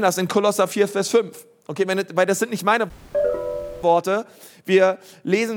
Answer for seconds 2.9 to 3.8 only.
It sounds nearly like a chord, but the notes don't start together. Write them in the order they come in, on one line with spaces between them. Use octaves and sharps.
D5 D#5 B4 A#4 F4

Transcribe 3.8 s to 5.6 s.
Worte. Wir lesen